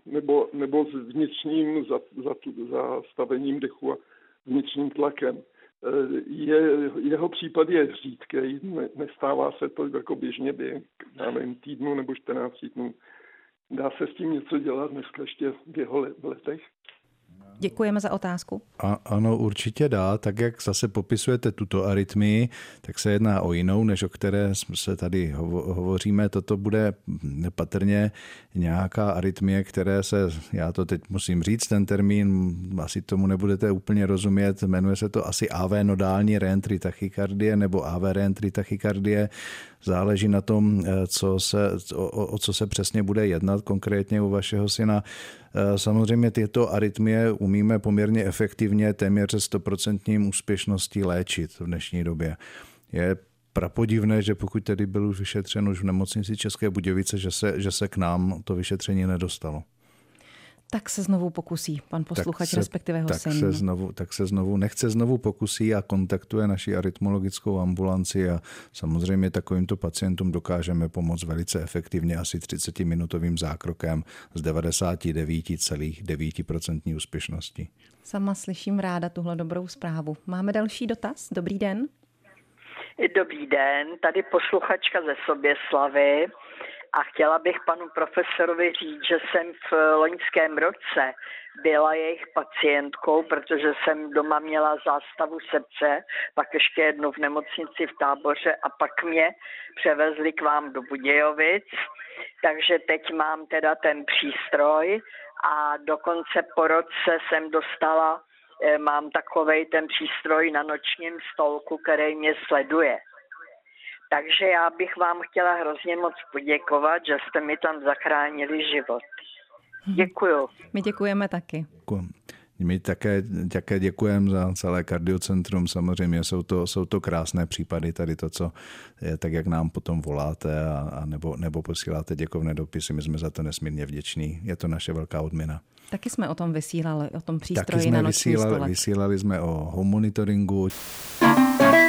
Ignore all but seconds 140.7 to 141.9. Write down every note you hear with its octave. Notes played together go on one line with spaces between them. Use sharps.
D3 A#3 E4 F4
C4
A2 F3 C#4 C#5
E4 E5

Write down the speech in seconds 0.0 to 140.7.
nebo, nebo s vnitřním zastavením dechu a vnitřním tlakem. E, je, jeho případ je řídký, ne, nestává se to jako běžně během týdnu nebo 14 dnů. Dá se s tím něco dělat dneska ještě v jeho letech? Děkujeme za otázku. A, ano, určitě dá. Tak jak zase popisujete tuto arytmii, tak se jedná o jinou, než o které se tady hovo- hovoříme. Toto bude nepatrně nějaká arytmie, které se, já to teď musím říct, ten termín, asi tomu nebudete úplně rozumět, jmenuje se to asi AV nodální reentry tachykardie nebo AV reentry tachykardie. Záleží na tom, eh, co se, o, o co se přesně bude jednat konkrétně u vašeho syna. Eh, samozřejmě tyto arytmie umíme poměrně efektivně, téměř 100% úspěšností léčit v dnešní době. Je prapodivné, že pokud tedy byl už vyšetřen už v nemocnici České Budějovice, že se, že se k nám to vyšetření nedostalo tak se znovu pokusí pan posluchač, se, respektive ho tak syn. Se znovu, tak se znovu, nechce znovu pokusí a kontaktuje naši arytmologickou ambulanci a samozřejmě takovýmto pacientům dokážeme pomoct velice efektivně asi 30-minutovým zákrokem s 99,9% úspěšností. Sama slyším ráda tuhle dobrou zprávu. Máme další dotaz? Dobrý den. Dobrý den, tady posluchačka ze Soběslavy. A chtěla bych panu profesorovi říct, že jsem v loňském roce byla jejich pacientkou, protože jsem doma měla zástavu srdce, pak ještě jednu v nemocnici v táboře a pak mě převezli k vám do Budějovic. Takže teď mám teda ten přístroj a dokonce po roce jsem dostala, eh, mám takovej ten přístroj na nočním stolku, který mě sleduje. Takže já bych vám chtěla hrozně moc poděkovat, že jste mi tam zachránili život. Děkuju. My děkujeme taky. Děkujem. My také, také děkujeme za celé kardiocentrum. Samozřejmě jsou to, jsou to krásné případy, tady to, co je, tak jak nám potom voláte a, a nebo, nebo posíláte děkovné dopisy. My jsme za to nesmírně vděční. Je to naše velká odměna. Taky jsme o tom vysílali, o tom přístroji Taky jsme na vysílali, vysílali jsme o home monitoringu,